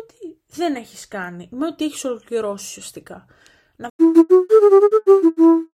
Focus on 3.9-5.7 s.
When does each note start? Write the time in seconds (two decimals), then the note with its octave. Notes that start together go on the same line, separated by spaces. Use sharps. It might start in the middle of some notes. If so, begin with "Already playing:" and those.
4.00 E4
4.15 E4
4.30 F#4
4.51 A4
4.61 G#4
4.70 G4
4.81 G#4
4.92 A4
5.07 G4
5.22 E4
5.38 E4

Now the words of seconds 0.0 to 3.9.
ό,τι δεν έχεις κάνει, με ό,τι έχεις ολοκληρώσει σωστικά. Να